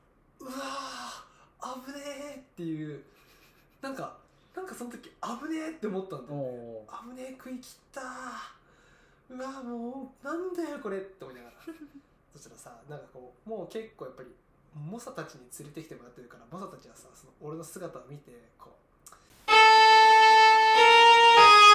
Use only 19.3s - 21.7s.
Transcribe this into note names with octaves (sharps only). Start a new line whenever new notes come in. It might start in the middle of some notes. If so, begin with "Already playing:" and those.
A4
A#4
G#4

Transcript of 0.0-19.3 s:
うわー危ねえっていうなんかなんかその時危ねえって思ったんだおよお危ねえ食い切ったうわもうなんだよこれって思いながらそしたらさなんかこうもう結構やっぱり猛者たちに連れてきてもらってるから猛者たちはさその俺の姿を見てこ